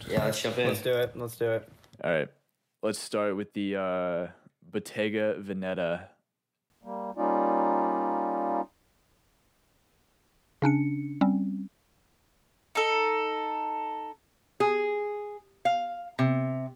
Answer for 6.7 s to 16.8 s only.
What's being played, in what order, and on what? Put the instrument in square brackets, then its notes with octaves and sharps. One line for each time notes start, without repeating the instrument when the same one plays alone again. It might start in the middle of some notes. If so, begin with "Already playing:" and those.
[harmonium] G3 A#3
G3 A#3 C#4 D#4 F4 D5
[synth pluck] C#3 C#4 D4 C#7
G3 C4 C#4
[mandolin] D#4 A4
[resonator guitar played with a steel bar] G#4
F5
C3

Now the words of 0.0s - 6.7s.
Yeah, let's jump in. Let's do it. Let's do it. All right, let's start with the uh, Bottega Veneta